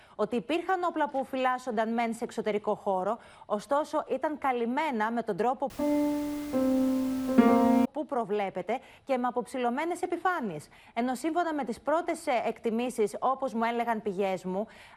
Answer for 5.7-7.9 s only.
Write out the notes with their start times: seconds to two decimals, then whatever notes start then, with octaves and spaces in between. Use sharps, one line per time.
5.79 D4
6.53 C4
7.28 C4
7.38 A#3
7.48 C4